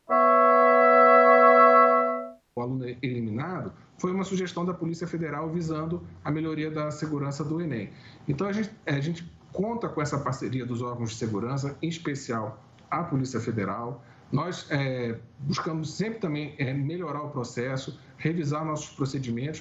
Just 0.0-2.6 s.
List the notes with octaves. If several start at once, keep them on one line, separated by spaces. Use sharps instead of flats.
B3 C#5 E5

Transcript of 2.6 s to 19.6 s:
o aluno é eliminado, foi uma sugestão da Polícia Federal visando a melhoria da segurança do Enem. Então, a gente, a gente conta com essa parceria dos órgãos de segurança, em especial a Polícia Federal, nós é, buscamos sempre também é, melhorar o processo, revisar nossos procedimentos